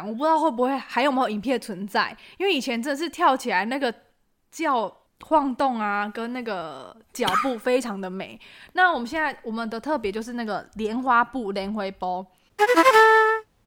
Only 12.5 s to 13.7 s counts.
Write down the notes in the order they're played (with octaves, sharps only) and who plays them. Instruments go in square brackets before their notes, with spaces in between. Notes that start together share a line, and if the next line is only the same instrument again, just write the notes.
[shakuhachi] G#4
B4
E4
C5
A4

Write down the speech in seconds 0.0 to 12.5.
我不知道会不会还有没有影片存在，因为以前真的是跳起来那个叫晃动啊，跟那个脚步非常的美。那我们现在我们的特别就是那个莲花步、莲花步。